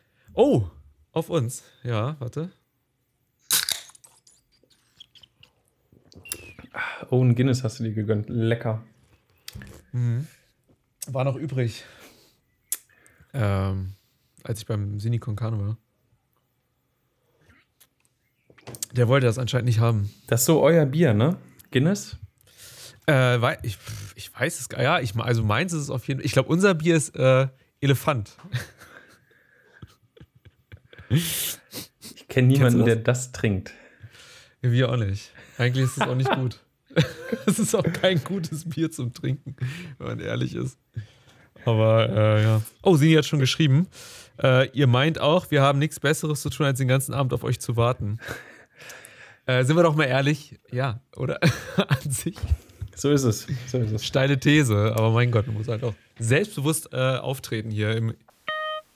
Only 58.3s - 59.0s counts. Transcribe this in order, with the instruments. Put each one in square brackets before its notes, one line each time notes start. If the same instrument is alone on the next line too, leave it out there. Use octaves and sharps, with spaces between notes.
[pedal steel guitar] D#5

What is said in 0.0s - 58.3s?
Oh, auf uns. Ja, warte. Oh, ein Guinness hast du dir gegönnt. Lecker. War noch übrig. Ähm, als ich beim Sini con Carne war. Der wollte das anscheinend nicht haben. Das ist so euer Bier, ne? Guinness? Äh, ich, ich weiß es gar Ja, ich, also meins ist es auf jeden Fall. Ich glaube, unser Bier ist äh, Elefant. Ich kenne niemanden, der das trinkt. Wir auch nicht. Eigentlich ist es auch nicht gut. Es ist auch kein gutes Bier zum Trinken, wenn man ehrlich ist. Aber äh, ja. Oh, Sini hat schon geschrieben. Äh, ihr meint auch, wir haben nichts Besseres zu tun, als den ganzen Abend auf euch zu warten. Äh, sind wir doch mal ehrlich, ja, oder? An sich So ist es. So ist es. steile These, aber mein Gott, man muss halt auch selbstbewusst äh, auftreten hier im